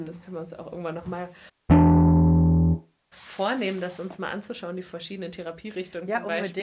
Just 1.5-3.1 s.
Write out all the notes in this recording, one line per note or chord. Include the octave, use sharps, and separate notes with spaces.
E2 E3 D4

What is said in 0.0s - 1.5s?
Mhm. Das können wir uns auch irgendwann nochmal